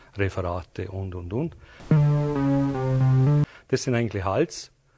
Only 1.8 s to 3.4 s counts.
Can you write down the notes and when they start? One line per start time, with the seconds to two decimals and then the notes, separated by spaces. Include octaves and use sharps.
1.91 D#3
1.96 D3
2.35 C#3
2.74 C3
3.01 C3
3.27 D3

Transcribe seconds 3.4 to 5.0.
das sind eigentlich Hals.